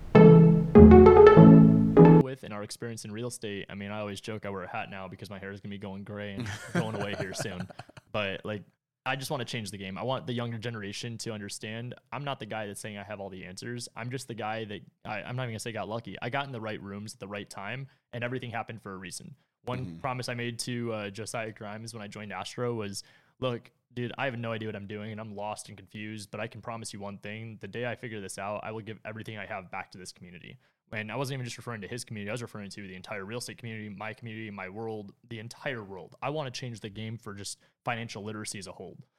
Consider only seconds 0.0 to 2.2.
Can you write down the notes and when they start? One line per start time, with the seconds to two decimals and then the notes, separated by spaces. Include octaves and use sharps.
0.15 C#3 E3 G#3 A4
0.75 E2 C#3 F#3 A3 G#4
0.91 F#4
1.06 A4
1.17 G#4
1.27 A4
1.37 A2 E3 A3 C#4
1.97 E3 B3 D4 G#4
2.05 A4